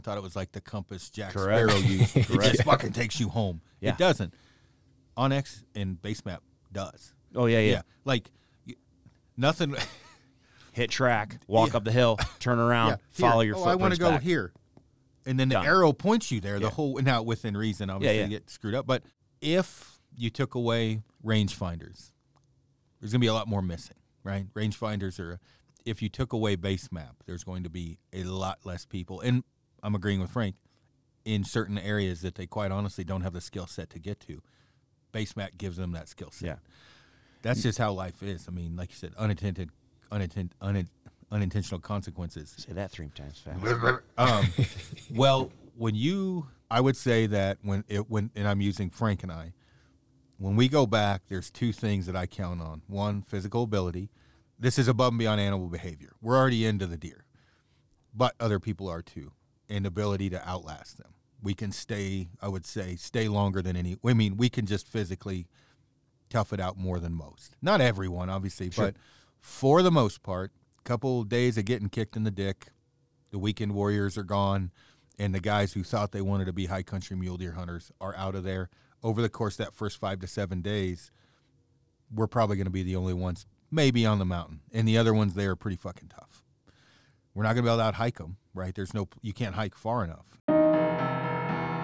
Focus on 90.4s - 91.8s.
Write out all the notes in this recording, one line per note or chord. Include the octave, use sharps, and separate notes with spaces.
E2 D#4
F1
C3
F1
E2